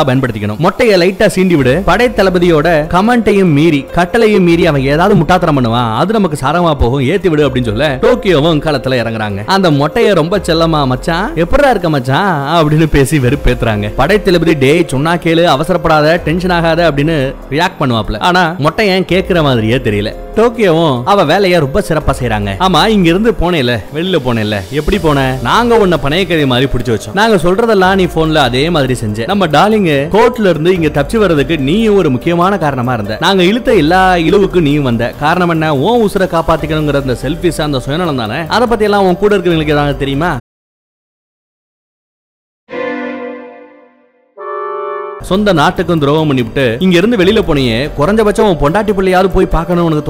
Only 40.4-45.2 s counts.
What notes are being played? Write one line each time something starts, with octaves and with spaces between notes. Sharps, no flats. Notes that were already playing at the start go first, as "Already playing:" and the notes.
B3 D4 F4 B4 C5
G3 F#4 G#4 A4 D5